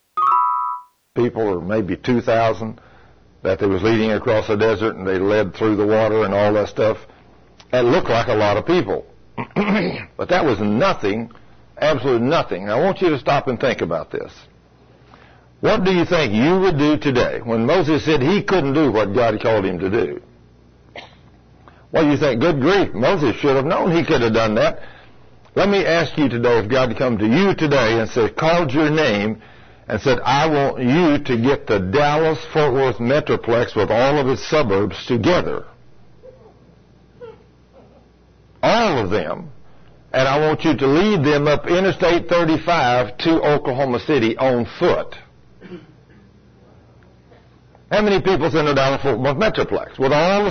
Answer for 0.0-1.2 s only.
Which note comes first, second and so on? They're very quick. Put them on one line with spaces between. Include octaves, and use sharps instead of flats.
D#6 C#6 E6 B5